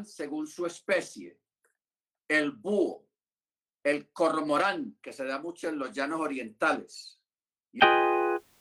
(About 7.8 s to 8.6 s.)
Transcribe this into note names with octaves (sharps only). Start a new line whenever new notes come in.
F4 G#4 B4 D#5 G5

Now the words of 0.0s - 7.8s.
según su especie, el búho, el cormorán, que se da mucho en los llanos orientales y